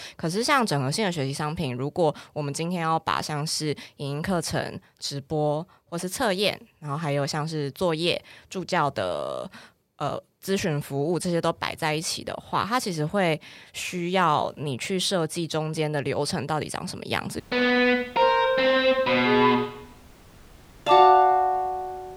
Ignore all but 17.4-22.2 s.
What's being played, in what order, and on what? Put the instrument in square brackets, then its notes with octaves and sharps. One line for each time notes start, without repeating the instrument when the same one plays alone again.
[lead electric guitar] B3
[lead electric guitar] A#4 [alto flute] C5
[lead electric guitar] C4
B2
[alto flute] G#4
[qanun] F#4 F5 [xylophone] D5 A5 D6